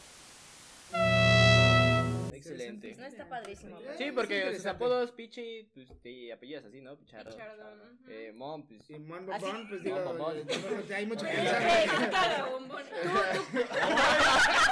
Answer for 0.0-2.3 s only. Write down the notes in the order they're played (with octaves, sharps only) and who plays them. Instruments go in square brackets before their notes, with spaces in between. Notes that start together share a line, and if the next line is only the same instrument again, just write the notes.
[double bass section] E2 A#2 F#3 [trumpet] E5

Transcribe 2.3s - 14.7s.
Excelente. No está padrísimo. Eh, Sí, porque sus apodos, Pichi, pues te apellidas así, ¿no? Pichardo. Pichardón, ujú. Eh, Mom, pues. Y Mon. Bombón, pues Mon digo, Bombón. eh, bueno, hay mucho que pensar. Bombón.